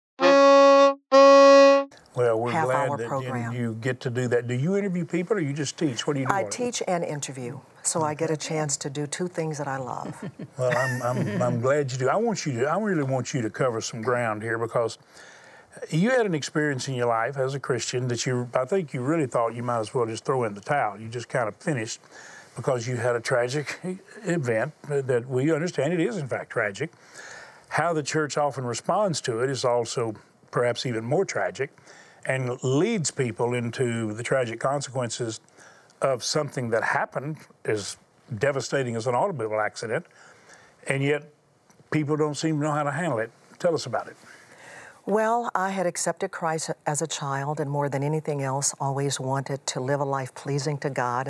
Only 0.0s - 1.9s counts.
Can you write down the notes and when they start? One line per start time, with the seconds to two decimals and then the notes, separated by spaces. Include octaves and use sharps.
0.22 F3 C#4
1.13 C#4